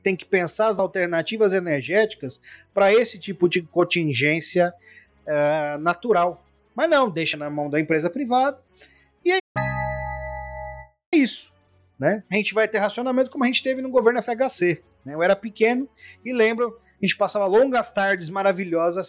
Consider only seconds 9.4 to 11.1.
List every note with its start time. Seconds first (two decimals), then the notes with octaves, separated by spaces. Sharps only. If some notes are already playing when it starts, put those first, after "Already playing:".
9.56 C2 D#5 G#5 A5 B6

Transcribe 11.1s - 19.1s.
isso. Né? A gente vai ter racionamento como a gente teve no governo FHC. Né? Eu era pequeno e lembro, a gente passava longas tardes maravilhosas